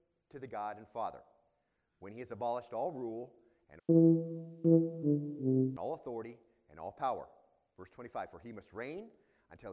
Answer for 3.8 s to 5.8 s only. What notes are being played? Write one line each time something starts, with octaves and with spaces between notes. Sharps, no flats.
E3
E3
D3
C3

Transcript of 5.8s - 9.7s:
all authority and all power. Verse 25, for he must reign until